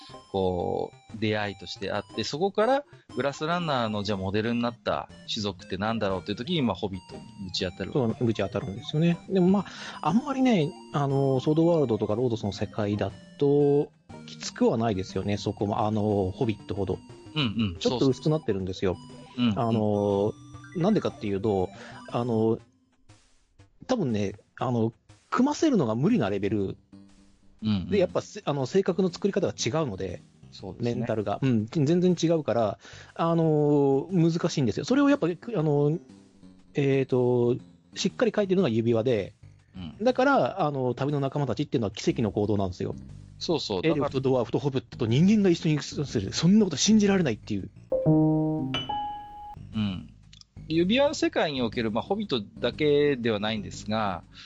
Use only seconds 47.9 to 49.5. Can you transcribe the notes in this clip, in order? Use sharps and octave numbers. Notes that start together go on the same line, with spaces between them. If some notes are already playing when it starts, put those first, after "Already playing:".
C5
D#3
C3
F#7
G#5